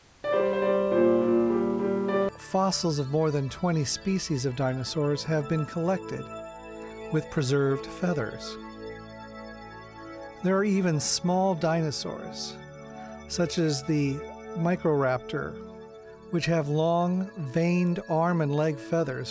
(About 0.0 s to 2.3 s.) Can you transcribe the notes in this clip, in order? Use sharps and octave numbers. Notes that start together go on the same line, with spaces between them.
D5
G3 C5
C5
G3 D5
A#2 C5
A#2
G3
G3
G3 D5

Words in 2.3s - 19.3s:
fossils of more than 20 species of dinosaurs have been collected with preserved feathers. There are even small dinosaurs, such as the Microraptor, which have long, veined arm and leg feathers